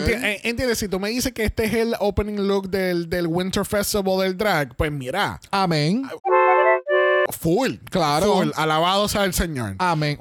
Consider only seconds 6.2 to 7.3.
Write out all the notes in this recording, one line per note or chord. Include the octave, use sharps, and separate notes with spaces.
F#4 A4 C5 G5
F#5
D5
E5
F#4 C5 D5